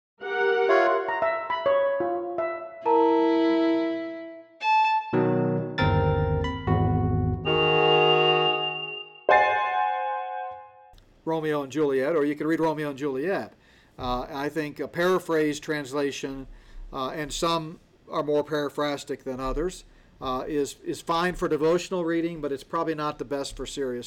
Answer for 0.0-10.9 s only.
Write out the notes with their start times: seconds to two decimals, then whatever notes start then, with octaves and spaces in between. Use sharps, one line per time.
0.23 G4 A#4 F#5
0.69 F4 C#5 E5 C6
1.09 A#5
1.22 E5
1.50 B5
1.66 C#5
2.00 F4
2.38 E5
2.85 E4 A#4 A5 A#5
4.60 A5
5.13 B2 D#3 F#3
5.78 G1 D#2 C4 A#4 A6
6.44 B5
6.67 G#1 E2 F#4
7.46 D#3 F#4 G#4 F7
9.29 C5 F#5 G#5 A6 C7